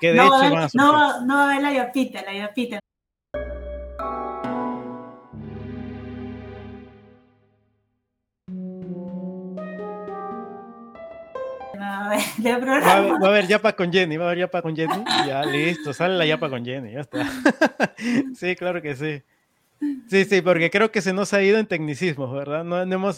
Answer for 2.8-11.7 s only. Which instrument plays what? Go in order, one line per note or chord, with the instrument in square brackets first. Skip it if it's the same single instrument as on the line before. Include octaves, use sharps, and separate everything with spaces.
[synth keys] B1 [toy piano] G#4 D5
[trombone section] B2 D3 G4 [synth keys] E5 G#5 C#6 [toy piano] E6
[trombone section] D2 B4 [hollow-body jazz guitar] B2
[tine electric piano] D2 G#2 [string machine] G#3 B3 G4
[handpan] F#3
F3
F#3
D#5
G#4
G4
A#3
[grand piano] E5
E5
C5
G5